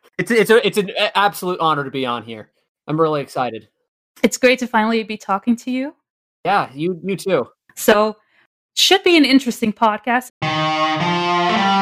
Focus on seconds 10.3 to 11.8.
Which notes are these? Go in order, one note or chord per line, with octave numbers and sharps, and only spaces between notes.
D#3
F3
A3
G3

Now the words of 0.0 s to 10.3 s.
It's it's a, it's an absolute honor to be on here. I'm really excited. it's great to finally be talking to you. Yeah, you you too. So, should be an interesting podcast.